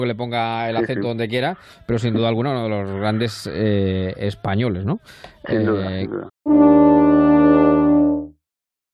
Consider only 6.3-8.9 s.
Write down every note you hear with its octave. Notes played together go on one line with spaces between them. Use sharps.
D#2 D4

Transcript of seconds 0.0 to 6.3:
que le ponga el acento donde quiera, pero sin duda alguna bueno, uno de los grandes eh, españoles, ¿no? Sin duda, Eh, sin duda.